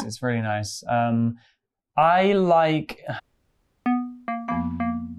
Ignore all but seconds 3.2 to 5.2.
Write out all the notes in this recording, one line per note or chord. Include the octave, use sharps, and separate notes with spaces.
B3
A#3
F2 F3 A#3 B3
A#3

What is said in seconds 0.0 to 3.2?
It's very nice. Um, I like.